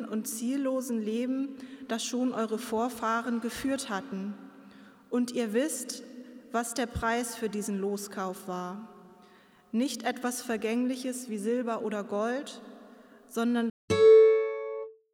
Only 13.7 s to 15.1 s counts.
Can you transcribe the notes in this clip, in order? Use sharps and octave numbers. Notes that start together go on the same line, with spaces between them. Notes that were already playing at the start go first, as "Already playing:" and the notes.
A4 C#5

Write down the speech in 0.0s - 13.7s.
und ziellosen Leben, das schon eure Vorfahren geführt hatten. Und ihr wisst, was der Preis für diesen Loskauf war. Nicht etwas Vergängliches wie Silber oder Gold, sondern